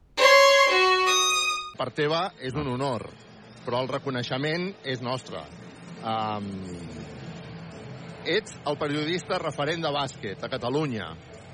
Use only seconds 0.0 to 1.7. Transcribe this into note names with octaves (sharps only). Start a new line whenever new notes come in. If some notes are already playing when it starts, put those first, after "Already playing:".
C#5 C6
F#4
D#6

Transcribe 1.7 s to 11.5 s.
part teva és un honor, però el reconeixement és nostre. Um, ets el periodista referent de bàsquet a Catalunya